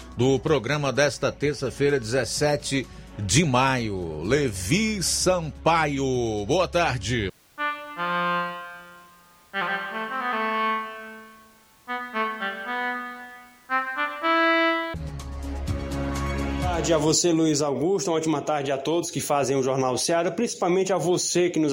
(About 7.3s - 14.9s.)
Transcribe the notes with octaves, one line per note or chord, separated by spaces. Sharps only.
D4
F3
G3
F3
G3
A3
C4
B3
A3
B3
A3
G3
B3
C4
D4
E4